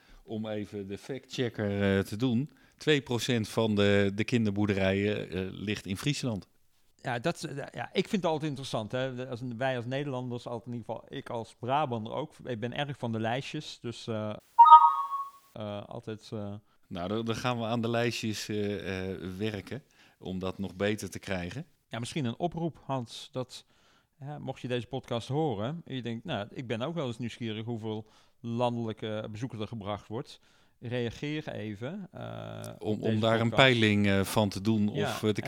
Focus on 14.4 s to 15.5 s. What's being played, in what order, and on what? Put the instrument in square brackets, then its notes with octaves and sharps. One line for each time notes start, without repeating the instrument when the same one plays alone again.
[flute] A#5
D#6
A#5
C#6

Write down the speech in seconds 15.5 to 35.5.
altijd... Nou, dan, dan gaan we aan de lijstjes werken om dat nog beter te krijgen. Ja, misschien een oproep, Hans, dat hè, mocht je deze podcast horen en je denkt, nou, ik ben ook wel eens nieuwsgierig hoeveel landelijke bezoekers er gebracht wordt. Reageer even. eh, Om, om daar een peiling eh, van te doen Ja, of eh, te en